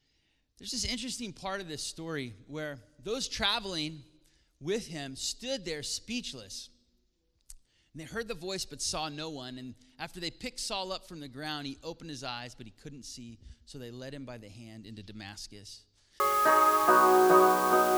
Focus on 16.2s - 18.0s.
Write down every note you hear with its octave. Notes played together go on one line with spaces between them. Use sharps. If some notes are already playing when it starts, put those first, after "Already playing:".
Already playing: G#4 C#5
D#4 G#4 C#5
F#3 B3 D#4 F#4
F#3 B3 D#4 F#4
F#3 B3 D#4 F#4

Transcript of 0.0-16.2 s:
there's this interesting part of this story where those traveling with him stood there speechless. And they heard the voice but saw no one. And after they picked Saul up from the ground, he opened his eyes, but he couldn't see. So they led him by the hand into Damascus.